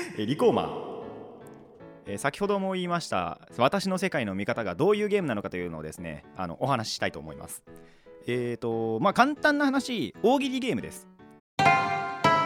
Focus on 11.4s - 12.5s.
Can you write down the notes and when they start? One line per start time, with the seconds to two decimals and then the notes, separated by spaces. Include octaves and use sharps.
11.59 G4
11.65 F4
12.24 E4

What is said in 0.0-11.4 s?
えリコーマー。えー先ほども言いました私の世界の見方がどういうゲームなのかというのをですねあのお話ししたいと思います。えーとまあ簡単な話大喜利ゲームです。